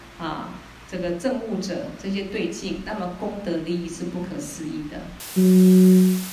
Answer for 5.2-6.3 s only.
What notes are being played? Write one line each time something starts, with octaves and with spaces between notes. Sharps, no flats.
F#3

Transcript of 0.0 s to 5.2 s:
啊。这个证悟者这些对境，那么功德利益是不可思议的